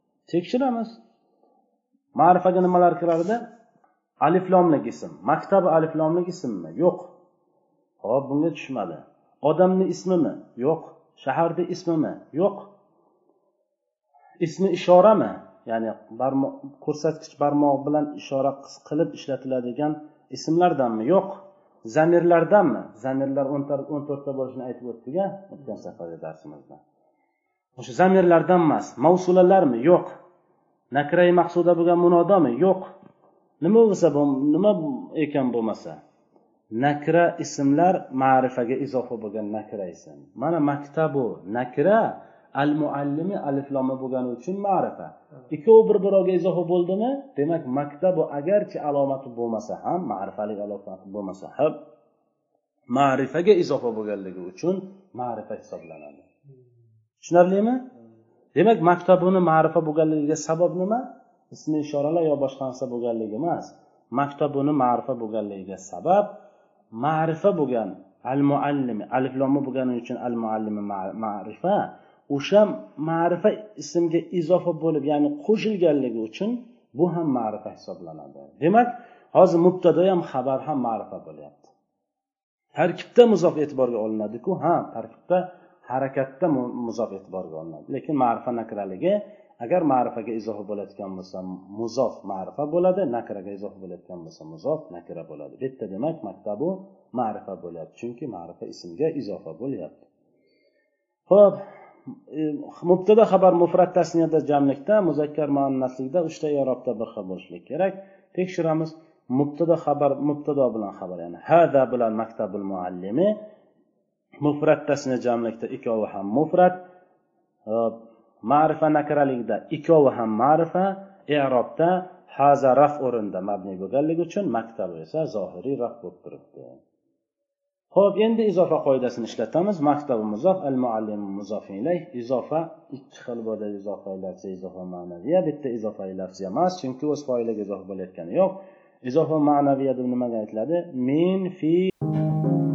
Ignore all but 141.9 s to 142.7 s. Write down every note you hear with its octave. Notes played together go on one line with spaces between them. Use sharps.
D#3 G#3
D#3
D#3
C#3 F3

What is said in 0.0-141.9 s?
Tekshiramiz. Ma'rifaga nimalar kiradida aliflomlik ism. Maktabi aliflomlik ismmi? Yo'q. Hop bunga tushmadi. Odamni ismimi? Yo'q. Shaharni ismimi? Yo'q. Ismi ishorami? Ya'ni barmoq ko'rsatkich barmoq bilan ishora qilib ishlatiladigan ismlardanmi? Yo'q. Zamirlardanmi? Zamirlar o'n to'rtta bo'lishini aytib o'tdik a o'tgan safargi darsimizda. O'sha zamirlardan emas. Mavsulalarmi? Yo'q. Nakrai maqsuda bo'lgan munodomi? Yo'q. Nima bo'lsa nima ekan bo'lmasa? Nakra ismlar ma'rifaga izofa bo'lgan nakra ism. Mana maktabu nakra al muallimi alifloma bo'lgani uchun ma'rifa. Ikkovi bir birovga izofa bo'ldimi? Demak maktabu agarchi alomati bo'lmasa ham ma'rifalik alomati bo'lmasa ham ma'rifaga izofa bo'lganligi uchun ma'rifa hisoblanadi. Tushunarlimi? Demak maktabuni ma'rifa bo'lganligiga sabab nima? Ismi ishoralar yo boshqa narsa bo'lganligi emas. Maktabuni ma'rifa bo'lganligiga sabab ma'rifa bo'lgan al muallimi alifloma bo'lgani uchun al muallimi ma'rifa o'sha ma'rifa ismga izofa bo'lib ya'ni qo'shilganligi uchun bu ham ma'rifa hisoblanadi. Demak hozir mubtado ham xabar ham ma'rifa bo'lyapti. Tarkibda muzof e'tiborga olinadiku ha tarkibda harakatda muzof e'tiborga olinadi. Lekin ma'rifa nakraligi agar ma'rifaga izofa bo'layotgan bo'lsa muzof ma'rifa bo'ladi nakraga izofa bo'layotgan bo'lsa muzof nakra bo'ladi. Bu yerda demak maktabu ma'rifa bo'lyapti chunki ma'rifa ismga izofa bo'lyapti. Ho'p mubtada xabar mufrat tasniyada jamlikda muzakkar muannaslikda uchta erobda bir xil bo'lishligi kerak. Tekshiramiz mubtada xabar mubtado bilan xabar ya'ni hada bilan maktabul muallimi mufrat tasniya jamlikda ikkovi ham mufrat e, ma'rifa nakralikda ikkovi ham ma'rifa erobda haza raf o'rinda mabni bo'lganligi uchun maktab esa zohiriy raf bo'lib turibdi. Ho'p endi izofa qoidasini ishlatamiz. Maktabi muzof al muallim muzof izofa ikki xil bo'ladi. Izofa lafzi izofa ma'naviya bitta izofa lafzi emas chunki o'z foyiliga izofa bo'layotgani yo'q. Izofa ma'naviya deb nimaga aytiladi? Min fi